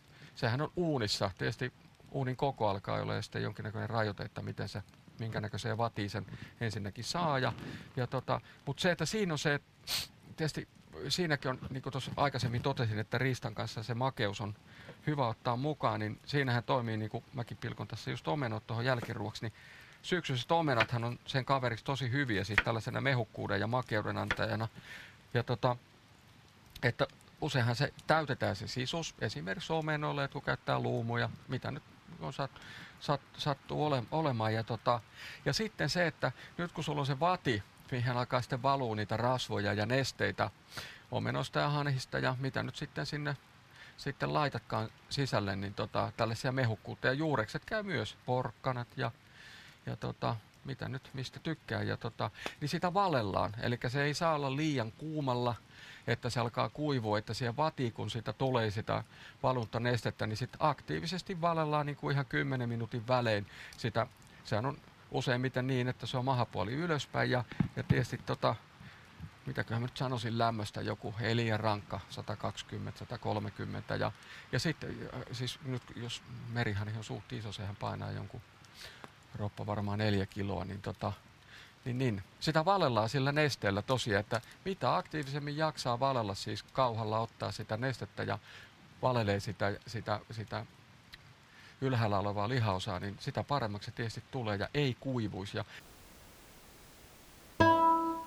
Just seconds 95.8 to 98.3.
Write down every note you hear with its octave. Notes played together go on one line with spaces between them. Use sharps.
E4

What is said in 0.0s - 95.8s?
sehän on uunissa. Tietysti uunin koko alkaa olla ja sitten jonkinnäköinen rajoite, että miten se, minkä näköiseen vatiin sen ensinnäkin saa. Ja, ja tota, mutta se, että siinä on se, tietysti siinäkin on, niin kuin tuossa aikaisemmin totesin, että riistan kanssa se makeus on hyvä ottaa mukaan, niin siinähän toimii, niin kuin mäkin pilkon tässä just omenot tuohon jälkiruoksi, niin syksyiset omenathan on sen kaveriksi tosi hyviä, siis tällaisena mehukkuuden ja makeuden antajana. Ja tota, että useinhan se täytetään se sisus, esimerkiksi omenoille, kun käyttää luumuja, mitä nyt on sat, sat, sattuu ole, olemaan. Ja, tota, ja sitten se, että nyt kun sulla on se vati, mihin alkaa sitten valuu niitä rasvoja ja nesteitä omenosta ja hanhista ja mitä nyt sitten sinne sitten laitatkaan sisälle, niin tota, tällaisia mehukkuutta. Ja juurekset käy myös, porkkanat ja, ja tota, mitä nyt, mistä tykkää. Ja tota, niin sitä valellaan, eli se ei saa olla liian kuumalla, että se alkaa kuivua, että siihen vati, kun sitä tulee sitä valunta nestettä, niin sitten aktiivisesti valellaan niin kuin ihan 10 minuutin välein sitä. Sehän on useimmiten niin, että se on mahapuoli ylöspäin ja, ja tietysti tota, mitäköhän mä nyt sanoisin lämmöstä, joku eliän rankka 120-130 ja, ja sitten äh, siis nyt jos merihan on suht iso, sehän painaa jonkun roppa varmaan neljä kiloa, niin tota, niin, niin. Sitä valellaan sillä nesteellä tosiaan, että mitä aktiivisemmin jaksaa valella siis kauhalla ottaa sitä nestettä ja valelee sitä, sitä, sitä ylhäällä olevaa lihaosaa, niin sitä paremmaksi se tietysti tulee ja ei kuivuisi. Ja